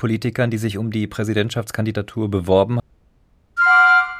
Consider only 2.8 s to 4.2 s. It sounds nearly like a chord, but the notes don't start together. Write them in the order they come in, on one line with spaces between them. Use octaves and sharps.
F6 C6 F#5 D6